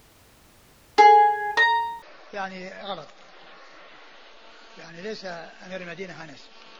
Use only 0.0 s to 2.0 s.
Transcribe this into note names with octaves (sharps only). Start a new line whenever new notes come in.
G#4
A#5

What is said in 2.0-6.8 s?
يعني غلط. يعني ليس أمير المدينة أنس.